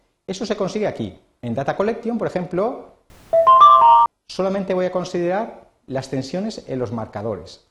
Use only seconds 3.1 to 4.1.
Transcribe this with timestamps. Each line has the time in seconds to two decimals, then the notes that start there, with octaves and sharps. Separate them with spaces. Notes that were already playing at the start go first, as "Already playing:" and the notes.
3.33 E5
3.47 C6
3.61 D6
3.81 A#5